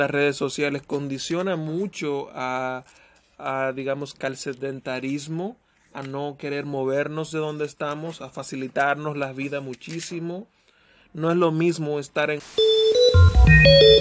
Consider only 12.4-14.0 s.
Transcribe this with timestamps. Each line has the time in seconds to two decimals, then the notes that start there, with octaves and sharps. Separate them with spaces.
12.58 A4
12.95 B4
13.14 F2
13.35 B1
13.47 D#3
13.65 C#5
13.81 A4